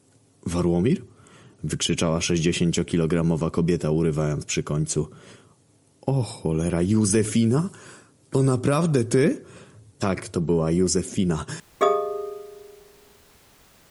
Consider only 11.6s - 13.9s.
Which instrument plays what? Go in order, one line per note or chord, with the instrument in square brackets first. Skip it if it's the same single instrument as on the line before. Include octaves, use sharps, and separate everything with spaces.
[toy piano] G4 G#4 D#5 F5 A5 D#6